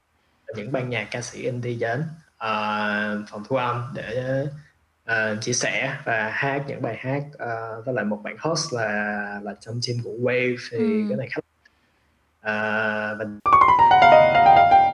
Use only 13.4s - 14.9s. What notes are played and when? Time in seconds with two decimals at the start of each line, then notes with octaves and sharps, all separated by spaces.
13.46 D6
13.53 C#6
13.61 C6
13.68 B5
13.79 A#5
13.91 F#5
14.02 F5
14.12 D#5
14.35 F5
14.46 G5
14.56 F5
14.71 G5